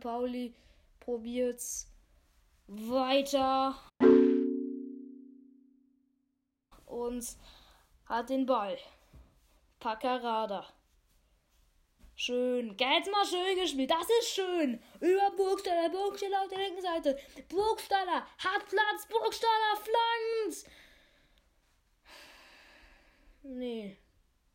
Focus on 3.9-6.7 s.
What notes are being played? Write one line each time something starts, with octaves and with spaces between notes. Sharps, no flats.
B3 C#4 F#4 A4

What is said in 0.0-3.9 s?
Pauli probiert's weiter